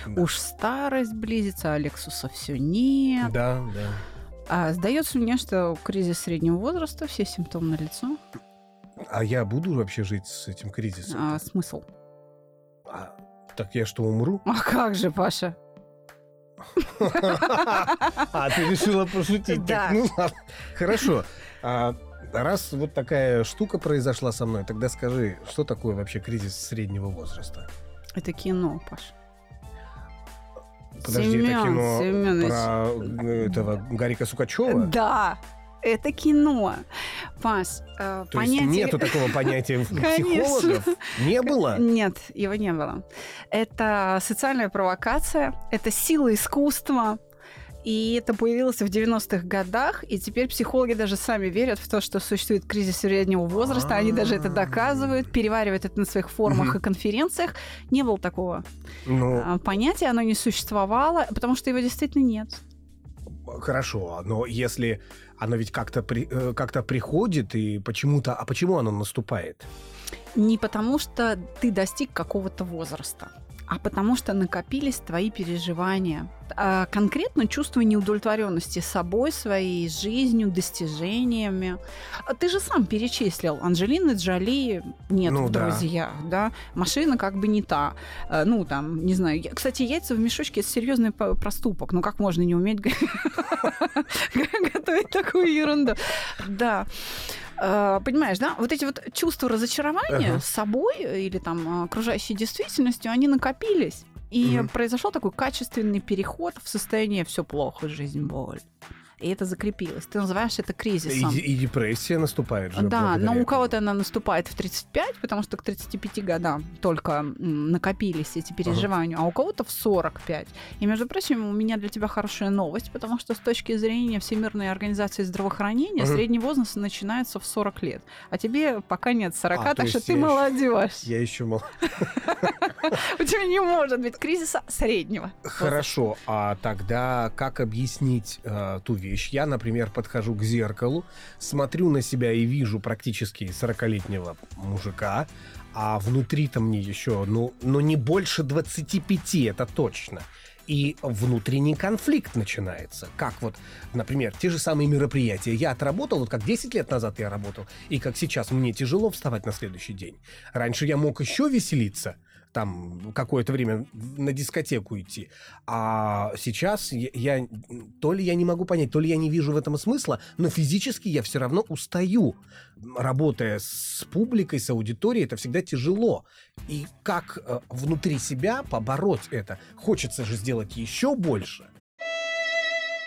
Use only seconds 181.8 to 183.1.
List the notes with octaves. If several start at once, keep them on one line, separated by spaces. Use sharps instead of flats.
E5